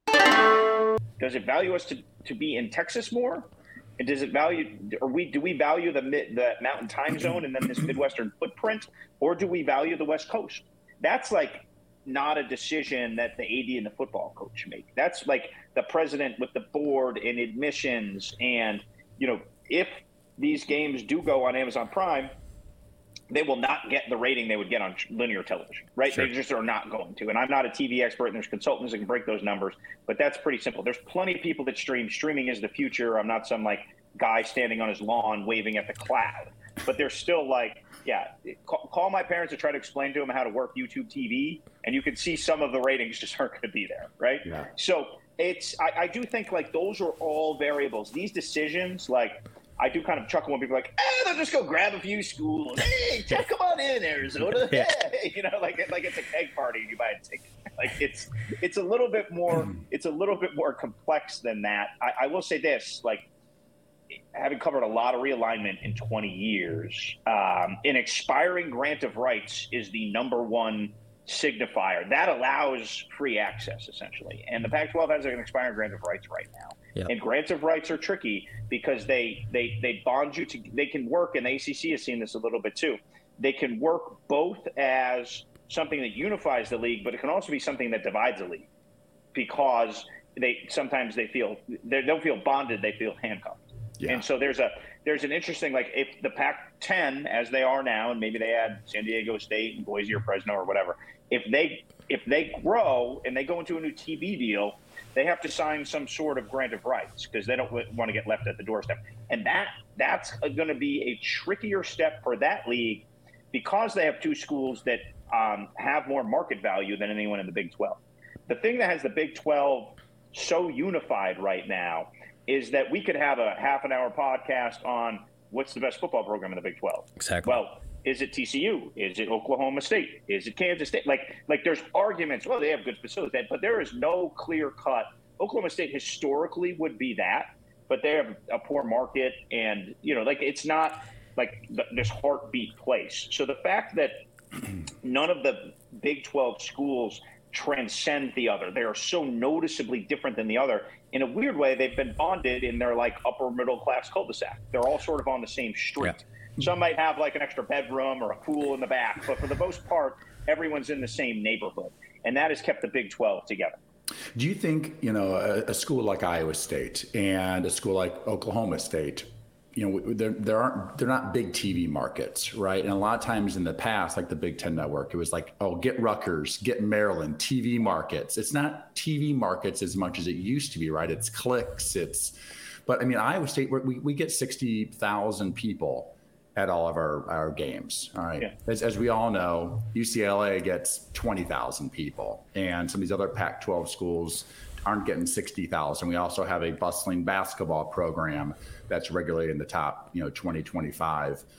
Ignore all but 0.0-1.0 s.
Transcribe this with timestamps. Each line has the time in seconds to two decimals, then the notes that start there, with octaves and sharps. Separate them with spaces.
0.08 A4
0.13 D4
0.19 G4
0.25 C4
0.31 A3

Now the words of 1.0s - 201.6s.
Does it value us to, to be in Texas more? And does it value, or we do we value the the mountain time zone and then this midwestern footprint, or do we value the West Coast? That's like not a decision that the AD and the football coach make. That's like the president with the board and admissions. And, you know, if these games do go on Amazon Prime, they will not get the rating they would get on linear television, right? Sure. They just are not going to. And I'm not a TV expert, and there's consultants that can break those numbers, but that's pretty simple. There's plenty of people that stream. Streaming is the future. I'm not some like guy standing on his lawn waving at the cloud, but they're still like yeah, call, call, my parents to try to explain to them how to work YouTube TV, and you can see some of the ratings just aren't going to be there, right? Yeah. So it's I, I, do think like those are all variables. These decisions, like I do kind of chuckle when people are like, "Hey, they'll just go grab a few schools. Hey, Jeff, come on in, Arizona. yeah. Hey, you know, like like it's a keg party and you buy a ticket. Like it's it's a little bit more it's a little bit more complex than that. I, I will say this, like having covered a lot of realignment in 20 years, um, an expiring grant of rights is the number one signifier that allows free access essentially. And the Pac-12 has an expiring grant of rights right now. Yep. And grants of rights are tricky because they they they bond you to they can work, and the ACC has seen this a little bit too. They can work both as something that unifies the league, but it can also be something that divides the league because they sometimes they feel they don't feel bonded; they feel handcuffed. Yeah. And so there's a there's an interesting like if the Pac-10 as they are now, and maybe they add San Diego State and Boise or Fresno or whatever. If they if they grow and they go into a new TV deal, they have to sign some sort of grant of rights because they don't want to get left at the doorstep. And that that's going to be a trickier step for that league because they have two schools that um, have more market value than anyone in the Big 12. The thing that has the Big 12 so unified right now is that we could have a half an hour podcast on what's the best football program in the Big 12. Exactly. Well, is it TCU? Is it Oklahoma State? Is it Kansas State? Like, like there's arguments. Well, they have good facilities, but there is no clear cut. Oklahoma State historically would be that, but they have a poor market, and you know, like it's not like this heartbeat place. So the fact that none of the Big 12 schools transcend the other. They are so noticeably different than the other. In a weird way, they've been bonded in their like upper middle class cul-de-sac. They're all sort of on the same street. Yeah. Some might have like an extra bedroom or a pool in the back, but for the most part, everyone's in the same neighborhood, and that has kept the Big 12 together. Do you think you know a, a school like Iowa State and a school like Oklahoma State you know, there, there aren't, they're not big TV markets, right? And a lot of times in the past, like the Big Ten Network, it was like, oh, get Rutgers, get Maryland, TV markets. It's not TV markets as much as it used to be, right? It's clicks, it's, but I mean, Iowa State, we, we get 60,000 people at all of our, our games. All right. Yeah. As, as we all know, UCLA gets 20,000 people, and some of these other Pac 12 schools aren't getting 60,000. We also have a bustling basketball program that's regulated in the top, you know, 2025